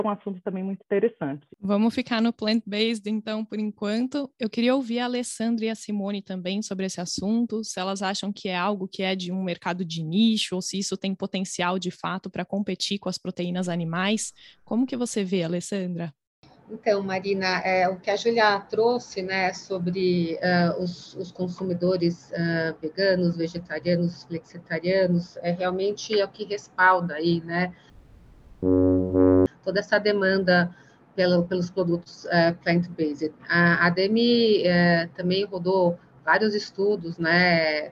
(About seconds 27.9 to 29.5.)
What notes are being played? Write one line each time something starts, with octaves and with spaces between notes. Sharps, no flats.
F#2
F#2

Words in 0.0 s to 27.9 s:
é um assunto também muito interessante. Vamos ficar no plant-based, então, por enquanto. Eu queria ouvir a Alessandra e a Simone também sobre esse assunto, se elas acham que é algo que é de um mercado de nicho, ou se isso tem potencial, de fato, para competir com as proteínas animais. Como que você vê, Alessandra? Então, Marina, é, o que a Julia trouxe, né, sobre uh, os, os, consumidores uh, veganos, vegetarianos, flexitarianos, é realmente é o que respalda aí, né,